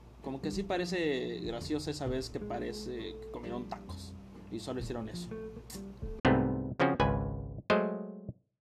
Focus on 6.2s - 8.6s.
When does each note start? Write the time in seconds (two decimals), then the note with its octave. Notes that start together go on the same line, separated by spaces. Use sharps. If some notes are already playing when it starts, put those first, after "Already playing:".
6.25 C2 G#2 C3 A3 B3 C4
6.80 C#3 F3 C4 C#4 F#4
7.00 G#1 C#2 B4 G#5
7.70 F#3 G#3 A3 C5 D#5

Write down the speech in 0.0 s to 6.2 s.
Como que sí parece gracioso esa vez que parece que comieron tacos y solo hicieron eso.